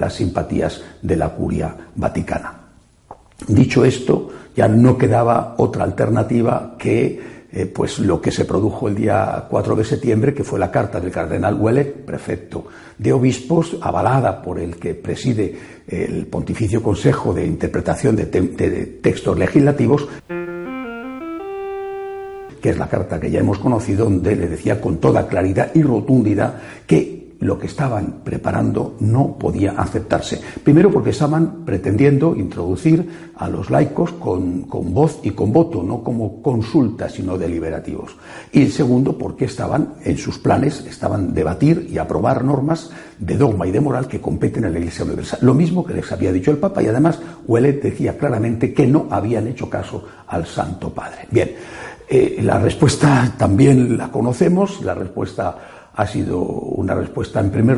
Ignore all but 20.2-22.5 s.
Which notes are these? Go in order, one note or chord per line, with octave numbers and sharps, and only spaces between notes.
F3
F3
C4
A#3
C4
E4
G4